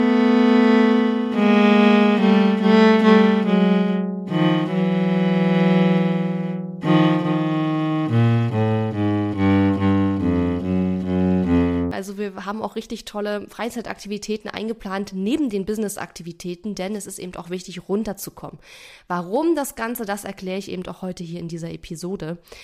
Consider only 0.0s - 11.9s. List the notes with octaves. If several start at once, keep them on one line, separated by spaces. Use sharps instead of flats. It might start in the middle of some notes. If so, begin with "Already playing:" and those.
Already playing: A3 B3
G#3 A#3
G3 A3
G3 A3
G3 A3
F#3 G#3
D#3 F3
E3 F#3
D#3 F3
D#3
A#2
A2
G#2
G2
G2
F2
F#2
F#2
F2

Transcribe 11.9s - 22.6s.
Also wir haben auch richtig tolle Freizeitaktivitäten eingeplant neben den Business-Aktivitäten, denn es ist eben auch wichtig, runterzukommen. Warum das Ganze, das erkläre ich eben auch heute hier in dieser Episode.